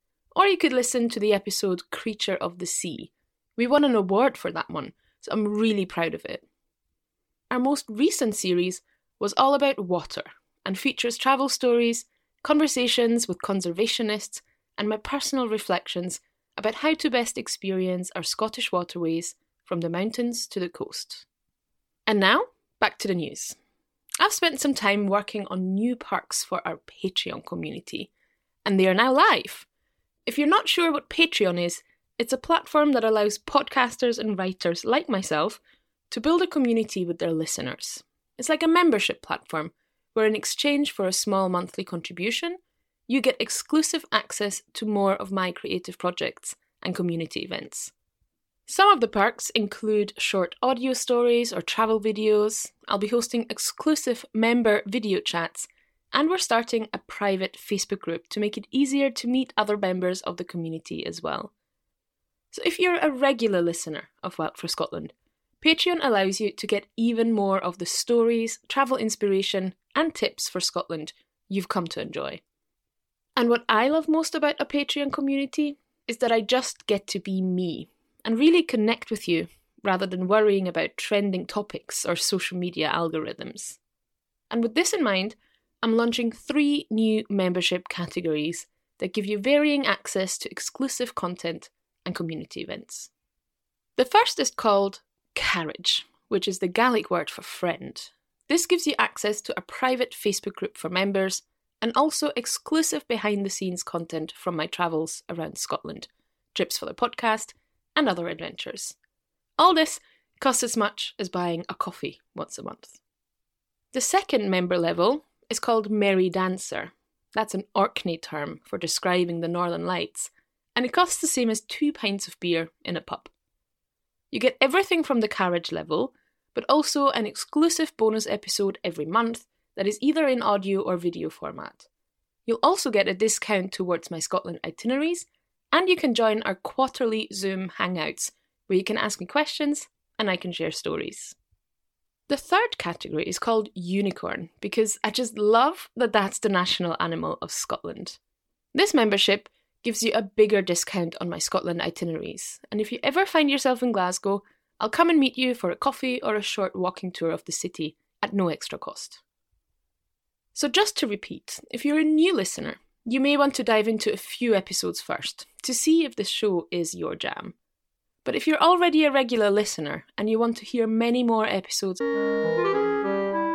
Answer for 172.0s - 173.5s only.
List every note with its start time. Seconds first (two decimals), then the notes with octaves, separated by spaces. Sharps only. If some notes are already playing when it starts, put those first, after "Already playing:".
Already playing: C#4 A#4
172.12 G#3
172.43 E3
172.55 F4
172.63 G4
172.72 C#4 G#4
173.02 G3 G4
173.33 E4